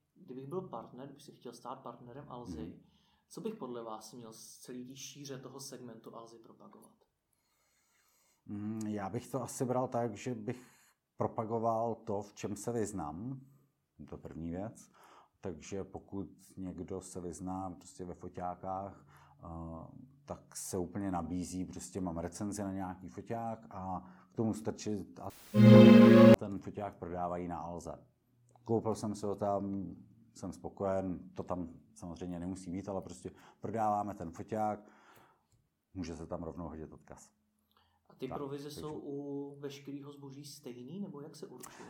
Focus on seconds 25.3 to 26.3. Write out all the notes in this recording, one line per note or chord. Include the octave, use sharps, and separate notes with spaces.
A#2 G#3 C5
C#5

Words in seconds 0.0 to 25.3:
kdybych byl partner, kdybych si chtěl stát partnerem Alzy, hmm. co bych podle vás měl z celý šíře toho segmentu Alzy propagovat? Hmm, já bych to asi bral tak, že bych propagoval to, v čem se vyznám, to první věc. Takže pokud někdo se vyzná prostě ve foťákách, eh, tak se úplně nabízí, prostě mám recenzi na nějaký foťák a k tomu strčit a